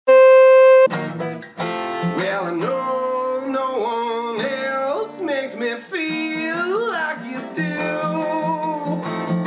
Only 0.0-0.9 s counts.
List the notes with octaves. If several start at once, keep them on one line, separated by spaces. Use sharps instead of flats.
C5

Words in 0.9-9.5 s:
Well, I know no one else makes me feel like you do.